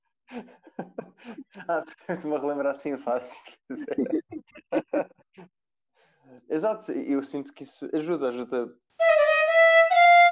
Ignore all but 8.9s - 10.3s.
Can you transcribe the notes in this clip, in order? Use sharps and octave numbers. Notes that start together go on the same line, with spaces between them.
E5
D#5
D5
D#5
E5
F#5
F5